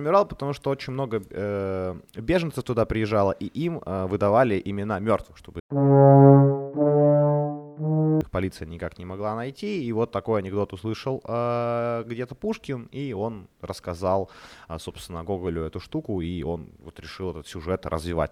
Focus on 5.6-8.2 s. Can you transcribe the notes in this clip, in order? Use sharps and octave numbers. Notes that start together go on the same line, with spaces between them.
C#3
D3
D#3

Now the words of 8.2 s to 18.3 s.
их полиция никак не могла найти. И вот такой анекдот услышал э, где-то Пушкин, и он рассказал, а, собственно, Гоголю эту штуку, и он вот решил этот сюжет развивать.